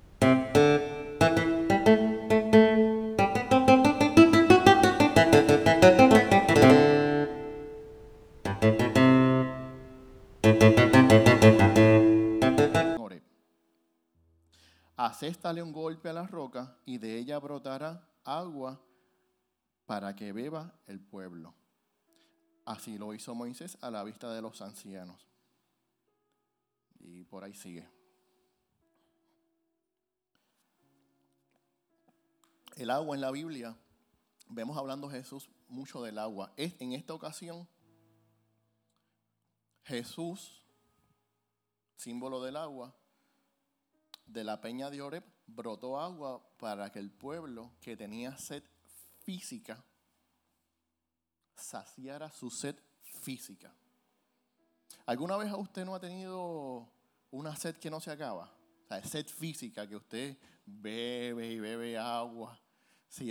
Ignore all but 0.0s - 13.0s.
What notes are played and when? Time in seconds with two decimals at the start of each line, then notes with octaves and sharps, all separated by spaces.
0.22 C3
0.55 D3
1.21 E3
1.37 E3
1.70 G3
1.86 A3
2.30 A3
2.53 A3
3.19 G3
3.35 B3
3.51 C4
3.68 C4
3.84 D4
4.01 D4
4.17 E4
4.33 E4
4.50 F#4
4.66 G4
4.83 F#4
5.00 D4
5.16 E3
5.33 D3
5.49 D3
5.66 E3
5.82 F#3
5.99 C4
6.11 A3
6.15 B3
6.31 G3
6.48 E3
6.56 D3
6.62 C3
6.70 D3
8.45 G2
8.62 A2
8.79 B2
8.95 C3
10.44 A2
10.61 A2
10.77 B2
10.93 C3
11.10 A2
11.26 B2
11.42 A2
11.59 G2
11.76 A2
12.42 C3
12.58 D3
12.75 E3